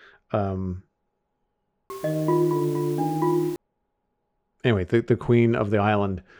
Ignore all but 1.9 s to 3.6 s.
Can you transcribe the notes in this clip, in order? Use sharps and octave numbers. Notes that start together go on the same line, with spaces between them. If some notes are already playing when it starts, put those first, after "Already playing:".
Already playing: G4
D#3 D#5
F4
D3 F4
F4
D#3 D4
F4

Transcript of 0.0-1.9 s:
Um